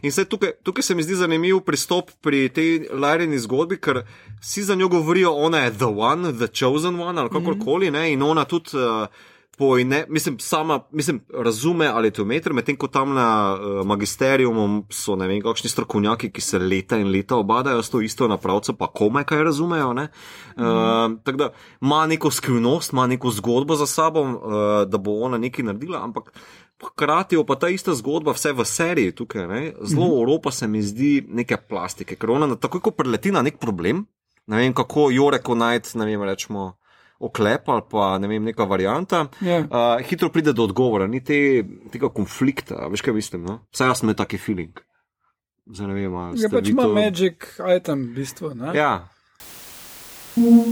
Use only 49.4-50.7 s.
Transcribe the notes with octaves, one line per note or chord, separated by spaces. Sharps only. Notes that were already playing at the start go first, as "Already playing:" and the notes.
A#3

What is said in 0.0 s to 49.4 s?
In se tukaj, tukaj se mi zdi zanimiv pristop pri tej Lajreni zgodbi, ker vsi za njo govorijo, ona je the one, the chosen one ali kakorkoli, ne, in ona tudi. Uh, Pojne, mislim, sama, mislim, razume ali to meter, medtem ko tam na uh, magisteriumu so ne vem, kakšni strokovnjaki, ki se leta in leta obadajo s to isto napravco, pa kome kaj razumejo. Ne? Uh, tako da ima neko skrivnost, ima neko zgodbo za sabo, uh, da bo ona nekaj naredila, ampak hkrati pa ta ista zgodba, vse v seriji tukaj, ne, zelo mm -hmm. Evropa se mi zdi neke plastike, ker ona takoj, ko preleti na nek problem, ne vem, kako jo reko najti, ne vem, rečemo. Oklep ali pa ne vem, neka varianta, Ja. uh, hitro pride do odgovora, ni te, tega konflikta. Veš kaj mislim? No? Vsaj jaz sem taki feeling. Zdaj ne vem, ali Ja, ste pač vi ima to- magic item, v bistvu. ne. Ja,